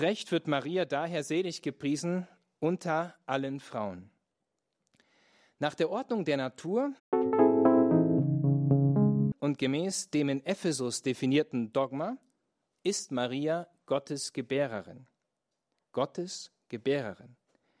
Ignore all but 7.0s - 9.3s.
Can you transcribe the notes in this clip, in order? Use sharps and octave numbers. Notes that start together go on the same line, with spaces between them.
C4 F#4 A4
A4
C4 E4 G#4
C4 E4
E3 D#4
C#3
C#3
C#3
G#3